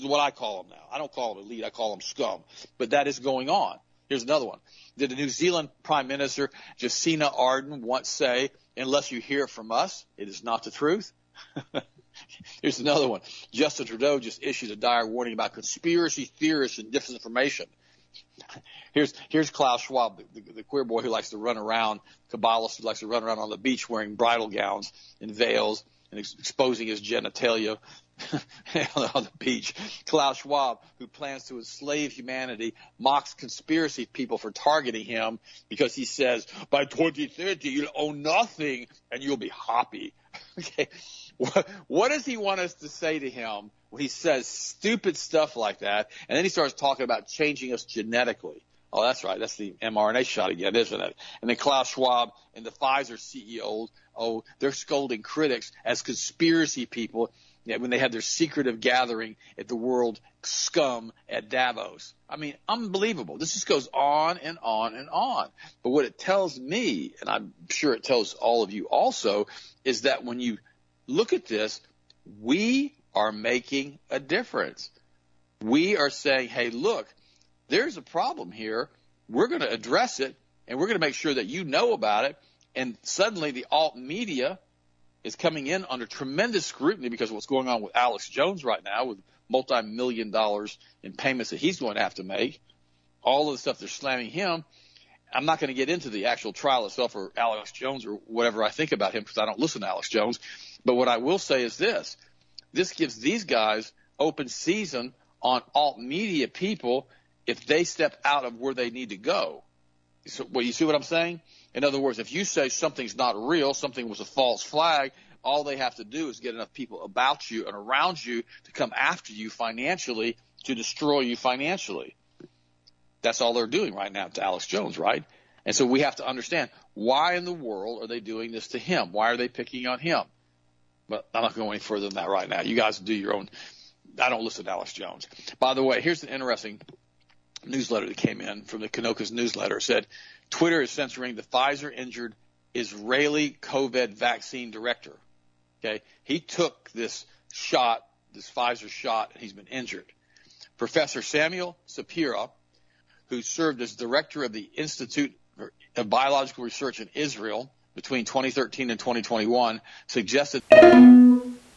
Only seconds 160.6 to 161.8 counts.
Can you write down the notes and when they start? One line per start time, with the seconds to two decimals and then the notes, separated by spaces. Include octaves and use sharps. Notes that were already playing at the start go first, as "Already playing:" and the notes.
160.72 D#5
160.82 F4
160.92 B3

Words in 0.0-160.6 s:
what I call them now. I don't call them elite. I call them scum. But that is going on. Here's another one. Did the New Zealand Prime Minister Jacinda Ardern once say, unless you hear from us, it is not the truth? Here's another one. Justin Trudeau just issued a dire warning about conspiracy theorists and disinformation. here's here's Klaus Schwab, the, the, the queer boy who likes to run around, Kabbalist who likes to run around on the beach wearing bridal gowns and veils and ex- exposing his genitalia on the beach. Klaus Schwab, who plans to enslave humanity, mocks conspiracy people for targeting him because he says, by 2030, you'll own nothing and you'll be happy. okay. What, what does he want us to say to him when he says stupid stuff like that? And then he starts talking about changing us genetically. Oh, that's right. That's the mRNA shot again, isn't it? And then Klaus Schwab and the Pfizer CEO, oh, they're scolding critics as conspiracy people when they had their secretive gathering at the World Scum at Davos. I mean, unbelievable. This just goes on and on and on. But what it tells me, and I'm sure it tells all of you also, is that when you look at this, we are making a difference. We are saying, hey, look, there's a problem here. We're going to address it and we're going to make sure that you know about it. And suddenly the alt media is coming in under tremendous scrutiny because of what's going on with Alex Jones right now with multi-million dollars in payments that he's going to have to make. All of the stuff they're slamming him. I'm not going to get into the actual trial itself or Alex Jones or whatever I think about him because I don't listen to Alex Jones. But what I will say is this. This gives these guys open season on alt media people if they step out of where they need to go. So, well, you see what I'm saying? In other words, if you say something's not real, something was a false flag, all they have to do is get enough people about you and around you to come after you financially to destroy you financially. That's all they're doing right now to Alex Jones, right? And so we have to understand why in the world are they doing this to him? Why are they picking on him? But I'm not going any further than that right now. You guys do your own. I don't listen to Alex Jones. By the way, here's an interesting newsletter that came in from the Kanekoa's newsletter. It said Twitter is censoring the Pfizer injured Israeli COVID vaccine director. Okay. He took this shot, this Pfizer shot, and he's been injured. Professor Samuel Shapira, who served as director of the Institute of Biological Research in Israel, between 2013 and 2021 suggested